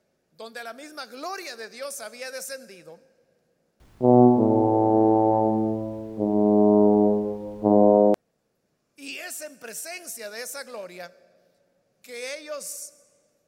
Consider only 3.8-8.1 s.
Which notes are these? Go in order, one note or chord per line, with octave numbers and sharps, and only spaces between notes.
B2
A2
G#2
G#2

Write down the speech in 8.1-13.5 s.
Y es en presencia de esa gloria que ellos